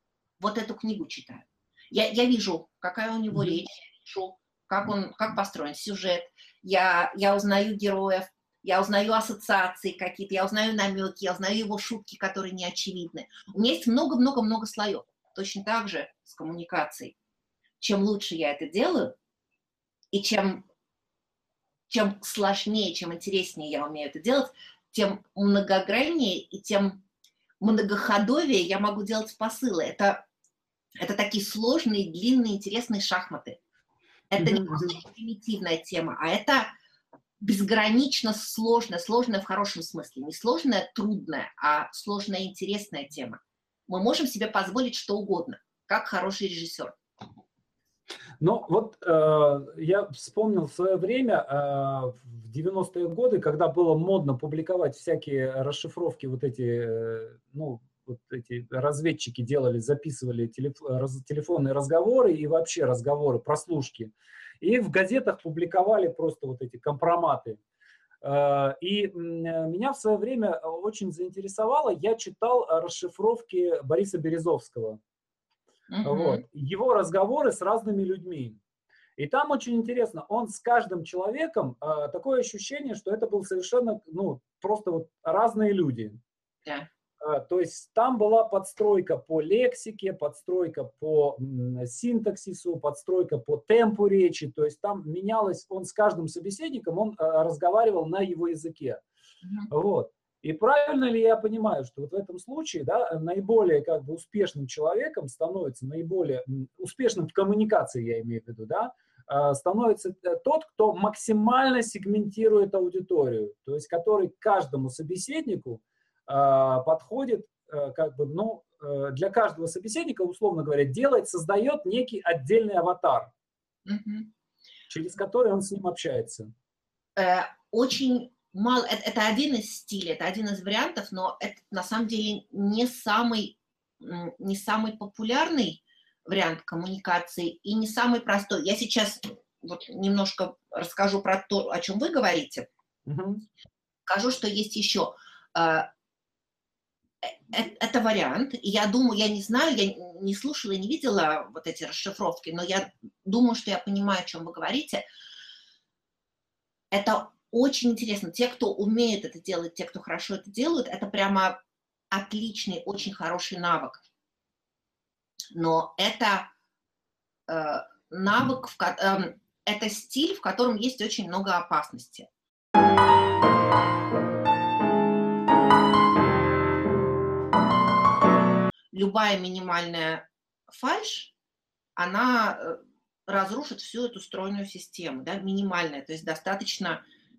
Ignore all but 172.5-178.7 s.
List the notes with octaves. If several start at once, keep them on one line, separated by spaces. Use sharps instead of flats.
G2 E3 G3 G#5
B5
A#5
A#2 F3 A#3 D#4 C6
B5
C6
A#2 F3 A#3 D#4
A5
D#3 G#3 C#4 E4
D#3 G#3 C#4 E4 A#5
B5
C6
F2 C3 D#3 G3
F2 C3 D#3 G3
B2 F#3 A3 D4 B5
C6
C6
C#6
B2 F#3 A3 D4 C#6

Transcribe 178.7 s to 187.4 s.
Любая минимальная фальш, она э, разрушит всю эту стройную систему, да, минимальная, то есть достаточно,